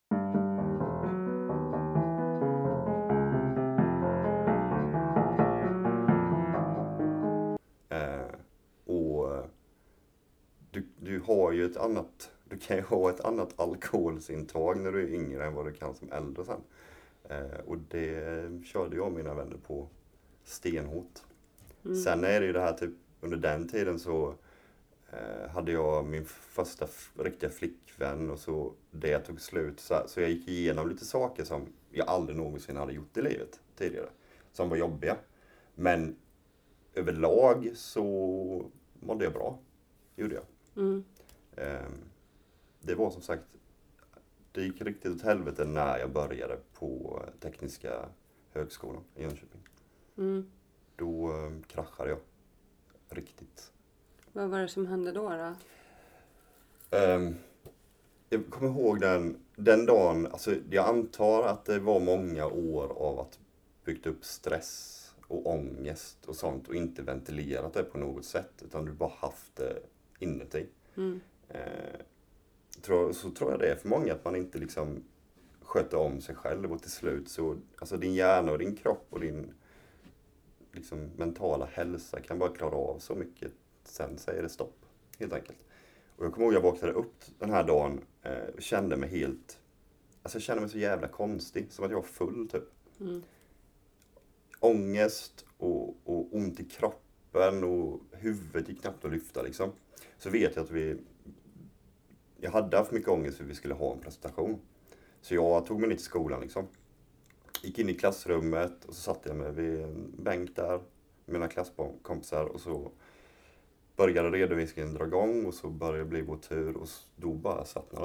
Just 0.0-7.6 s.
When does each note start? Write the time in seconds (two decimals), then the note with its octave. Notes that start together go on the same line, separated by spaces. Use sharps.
0.11 G2
0.34 G2
0.58 D#2
0.80 E1
1.03 F#3
1.26 B3
1.49 D#2
1.73 D#2
1.95 E3
2.18 B3
2.41 C#3
2.64 F1
2.86 G#3
3.09 C#2
3.32 C3
3.56 C3
3.78 F2
4.02 F1
4.24 G#3
4.47 B1
4.71 D2
4.94 E3
5.16 A#1
5.39 A#1
5.62 F#3
5.85 A#2
6.08 F2
6.32 E3
6.54 G#1
6.77 G#1
6.99 D#3
7.23 G#3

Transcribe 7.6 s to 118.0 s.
Eh, och eh, du, du har ju ett annat, du kan ju ha ett annat alkoholsintag när du är yngre än vad du kan som äldre sen. Eh, och det körde jag och mina vänner på stenhårt. Mm. Sen är det ju det här typ, under den tiden så eh, hade jag min första riktiga flickvän och så det tog slut. Så, så jag gick igenom lite saker som jag aldrig någonsin hade gjort i livet tidigare. Som var jobbiga. Men överlag så mådde jag bra. Gjorde jag. Mm. Ehm, Det var som sagt, det gick riktigt åt helvete när jag började på Tekniska högskolan i Jönköping. Mm. Då eh, kraschade jag. Riktigt. Vad var det som hände då? då? Ehm, jag kommer ihåg den, den dagen, alltså jag antar att det var många år av att byggt upp stress och ångest och sånt och inte ventilerat det på något sätt utan du bara haft det inuti. Mm. Eh, tror, så tror jag det är för många att man inte liksom sköter om sig själv och till slut så, alltså din hjärna och din kropp och din liksom, mentala hälsa kan bara klara av så mycket. Sen säger det stopp, helt enkelt. Och jag kommer ihåg jag vaknade upp den här dagen eh, och kände mig helt, alltså jag kände mig så jävla konstig, som att jag var full typ. Mm. Ångest och, och ont i kroppen och huvudet gick knappt att lyfta liksom. Så vet jag att vi, jag hade haft mycket ångest för vi skulle ha en presentation. Så jag tog mig ner till skolan liksom. Gick in i klassrummet och så satte jag mig vid en bänk där med mina klasskompisar och så började redovisningen dra igång och så började det bli vår tur och då bara slappnade